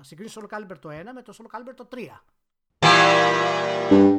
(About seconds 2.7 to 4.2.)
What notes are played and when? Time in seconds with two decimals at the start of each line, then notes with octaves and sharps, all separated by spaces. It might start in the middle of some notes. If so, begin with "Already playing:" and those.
2.82 A#2 E3 G3
3.91 G2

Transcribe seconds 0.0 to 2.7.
Συγκρίνεις το Soul Calibur το 1 με το Soul Calibur το 3.